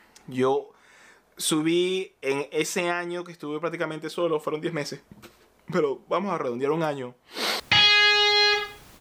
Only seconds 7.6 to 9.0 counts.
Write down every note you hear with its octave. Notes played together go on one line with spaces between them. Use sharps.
G#4